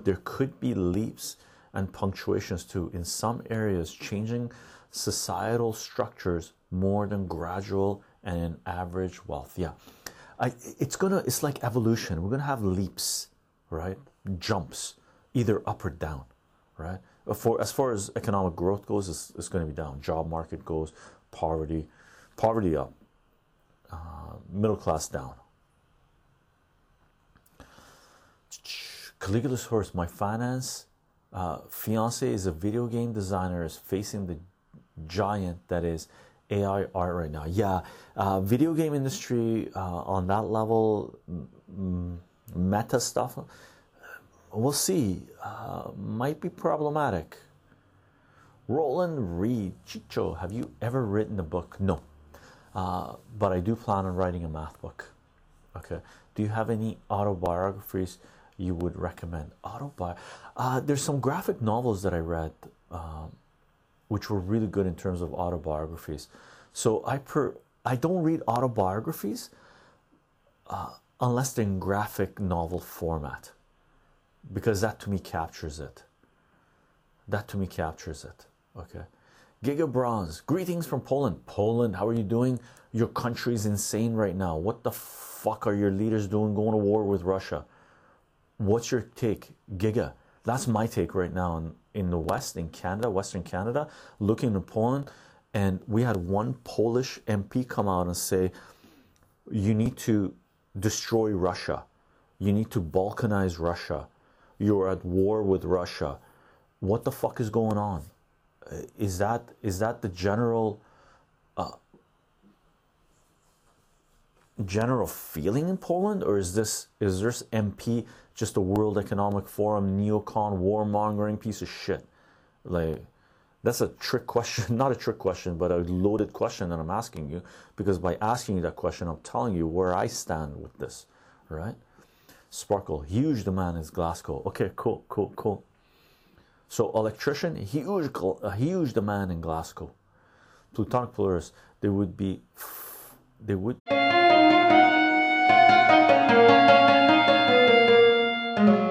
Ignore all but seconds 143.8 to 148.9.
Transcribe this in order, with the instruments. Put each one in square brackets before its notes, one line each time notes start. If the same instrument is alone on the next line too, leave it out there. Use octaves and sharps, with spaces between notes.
[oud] C#4 [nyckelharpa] F5
[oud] F4
D#4
F4
[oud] D#4 [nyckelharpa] F#5
[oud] F4
F4
D#4
C#4
[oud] A#3 [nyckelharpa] F5
[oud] C#4
C#4
C#4
D#4
C#4
B3
A#3
A#3
G#3
F#3